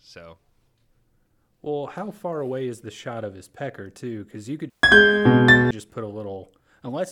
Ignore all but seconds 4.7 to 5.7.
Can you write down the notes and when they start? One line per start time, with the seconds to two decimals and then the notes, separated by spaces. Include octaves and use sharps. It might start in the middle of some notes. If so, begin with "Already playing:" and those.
4.83 G#6
4.92 G#3 G6
5.25 B2
5.48 A6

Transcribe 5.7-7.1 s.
just put a little, unless